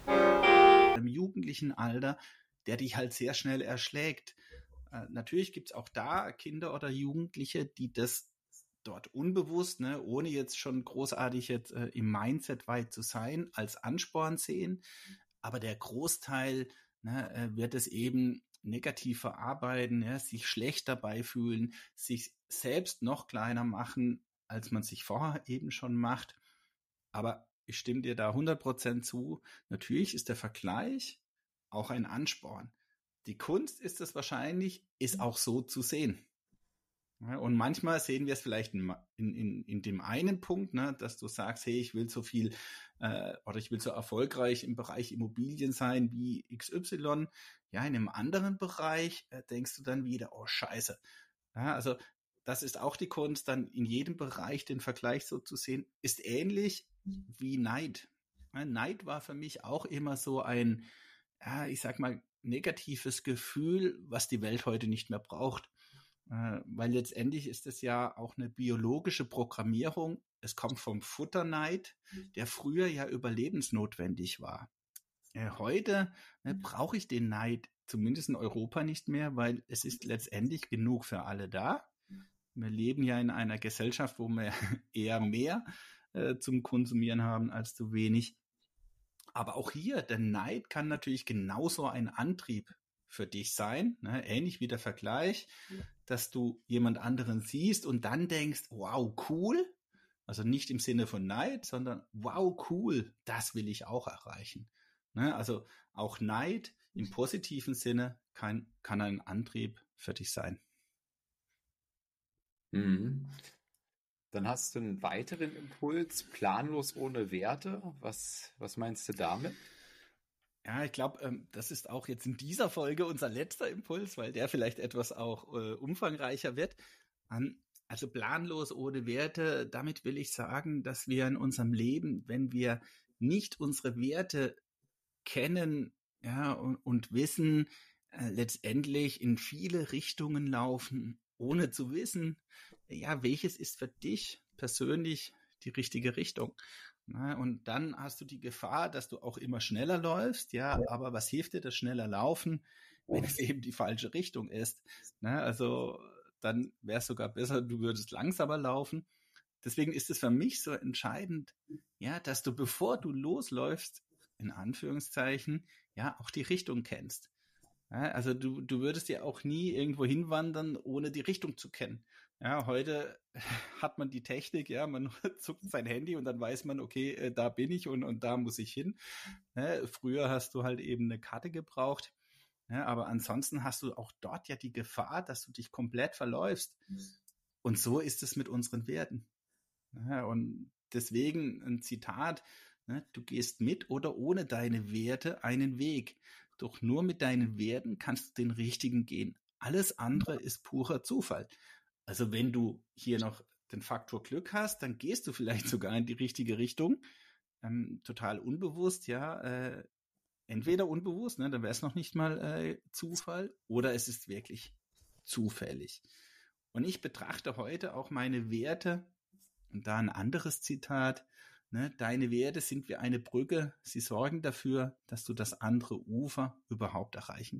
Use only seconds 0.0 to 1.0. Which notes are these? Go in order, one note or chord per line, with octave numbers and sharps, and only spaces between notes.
C#3 F3 G3 C#4
G#3 A#3 F4 G4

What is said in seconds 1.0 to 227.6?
im jugendlichen Alter, der dich halt sehr schnell erschlägt. Äh, natürlich gibt's auch da Kinder oder Jugendliche, die das dort unbewusst, ne, ohne jetzt schon großartig jetzt äh, im Mindset weit zu sein, als Ansporn sehen. Aber der Großteil ne, äh, wird es eben negativ verarbeiten, ja, sich schlecht dabei fühlen, sich selbst noch kleiner machen, als man sich vorher eben schon macht. Aber ich stimme dir da 100% zu. Natürlich ist der Vergleich auch ein Ansporn. Die Kunst ist es wahrscheinlich, ist auch so zu sehen. Und manchmal sehen wir es vielleicht in, in, in dem einen Punkt, ne, dass du sagst, hey, ich will so viel äh, oder ich will so erfolgreich im Bereich Immobilien sein wie XY. Ja, in einem anderen Bereich äh, denkst du dann wieder, oh scheiße. Ja, also das ist auch die Kunst, dann in jedem Bereich den Vergleich so zu sehen, ist ähnlich wie Neid. Ja, Neid war für mich auch immer so ein, ja, ich sag mal, negatives Gefühl, was die Welt heute nicht mehr braucht. Äh, weil letztendlich ist es ja auch eine biologische Programmierung. Es kommt vom Futterneid, mhm. der früher ja überlebensnotwendig war. Äh, heute ne, mhm. brauche ich den Neid zumindest in Europa nicht mehr, weil es ist letztendlich genug für alle da. Wir leben ja in einer Gesellschaft, wo wir eher mehr äh, zum Konsumieren haben als zu wenig. Aber auch hier, der Neid kann natürlich genauso ein Antrieb für dich sein, ne? ähnlich wie der Vergleich, dass du jemand anderen siehst und dann denkst, wow, cool. Also nicht im Sinne von Neid, sondern wow, cool, das will ich auch erreichen. Ne? Also auch Neid im positiven Sinne kann, kann ein Antrieb für dich sein. Mhm. Dann hast du einen weiteren Impuls, planlos ohne Werte. Was, was meinst du damit? Ja, ich glaube, ähm, das ist auch jetzt in dieser Folge unser letzter Impuls, weil der vielleicht etwas auch äh, umfangreicher wird. Um, also planlos ohne Werte, damit will ich sagen, dass wir in unserem Leben, wenn wir nicht unsere Werte kennen ja, und, und wissen, äh, letztendlich in viele Richtungen laufen, ohne zu wissen, ja, welches ist für dich persönlich die richtige Richtung. Na, und dann hast du die Gefahr, dass du auch immer schneller läufst, ja, aber was hilft dir das schneller Laufen, wenn es eben die falsche Richtung ist? Na, also dann wäre es sogar besser, du würdest langsamer laufen. Deswegen ist es für mich so entscheidend, ja, dass du, bevor du losläufst, in Anführungszeichen, ja, auch die Richtung kennst. Ja, also du, du würdest ja auch nie irgendwo hinwandern, ohne die Richtung zu kennen. Ja, heute hat man die Technik, ja, man zuckt sein Handy und dann weiß man, okay, äh, da bin ich und, und da muss ich hin. Ja, früher hast du halt eben eine Karte gebraucht. Ja, aber ansonsten hast du auch dort ja die Gefahr, dass du dich komplett verläufst. Und so ist es mit unseren Werten. Ja, und deswegen ein Zitat, ne, du gehst mit oder ohne deine Werte einen Weg. Doch nur mit deinen Werten kannst du den richtigen gehen. Alles andere ist purer Zufall. Also wenn du hier noch den Faktor Glück hast, dann gehst du vielleicht sogar in die richtige Richtung. Ähm, total unbewusst, ja. Äh, entweder unbewusst, ne, dann wäre es noch nicht mal äh, Zufall, oder es ist wirklich zufällig. Und ich betrachte heute auch meine Werte, und da ein anderes Zitat, Ne, deine Werte sind wie eine Brücke. Sie sorgen dafür, dass du das andere Ufer überhaupt erreichen